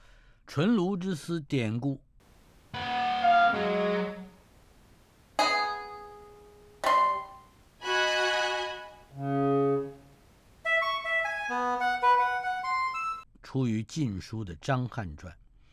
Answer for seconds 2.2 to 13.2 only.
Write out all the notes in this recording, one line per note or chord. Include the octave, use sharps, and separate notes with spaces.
A#3 F#5
F5
F#3 G#3
B3 G#4
G3 C6
F#4 D#5 G#5 B5 F#6 G#6
C#3
E5
C#6
E5
G#5
B3
F#5
B4
F#5
F#5
C6
E6